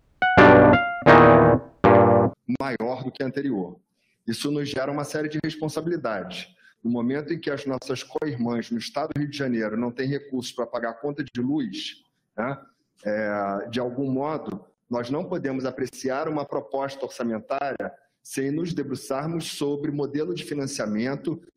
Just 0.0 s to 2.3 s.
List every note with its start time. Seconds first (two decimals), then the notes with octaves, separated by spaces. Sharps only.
0.22 F#5
0.37 B1 G2 B2 D4 F5 G5
0.73 F5
1.06 E2 A#2 D#3 E3 D#4
1.84 G2 A#2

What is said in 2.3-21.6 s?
maior do que a anterior. Isso nos gera uma série de responsabilidades. No momento em que as nossas co-irmãs no estado do Rio de Janeiro não têm recursos para pagar a conta de luz, né, é, de algum modo, nós não podemos apreciar uma proposta orçamentária sem nos debruçarmos sobre modelo de financiamento